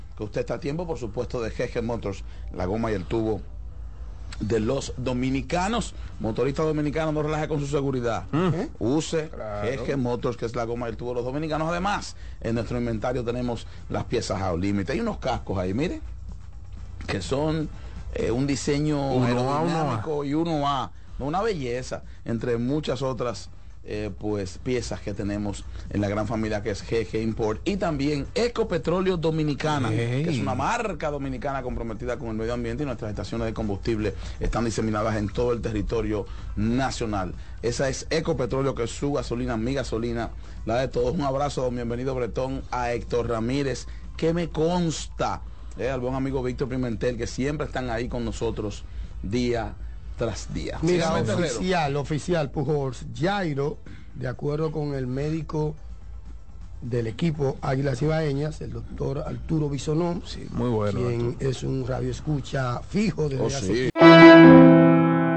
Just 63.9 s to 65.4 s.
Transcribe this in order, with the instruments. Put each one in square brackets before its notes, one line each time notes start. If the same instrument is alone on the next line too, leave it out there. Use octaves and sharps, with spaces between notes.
[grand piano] E3 [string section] E4
[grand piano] E3
C4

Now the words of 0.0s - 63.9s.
Que usted está a tiempo, por supuesto, de GG Motors, la goma y el tubo de los dominicanos. Motorista dominicano, no relaje con su seguridad. ¿Eh? Use Claro. GG Motors, que es la goma y el tubo de los dominicanos. Además, en nuestro inventario tenemos las piezas a límite. Hay unos cascos ahí, mire, que son eh, un diseño Uno A, aerodinámico y uno A, una belleza, entre muchas otras eh, pues piezas que tenemos en la gran familia que es GG Import y también Ecopetróleo Dominicana, que es una marca dominicana comprometida con el medio ambiente y nuestras estaciones de combustible están diseminadas en todo el territorio nacional. Esa es Ecopetróleo, que es su gasolina, mi gasolina, la de todos. Un abrazo, bienvenido Bretón, a Héctor Ramírez, que me consta, eh, al buen amigo Víctor Pimentel, que siempre están ahí con nosotros día tras día. Mira, oficial, oficial, Pujols. Jairo, de acuerdo con el médico del equipo Águilas Ibaeñas, el doctor Arturo Bisonón, Sí, muy bueno. quien Arturo. es un radio escucha fijo desde Oh, hace sí.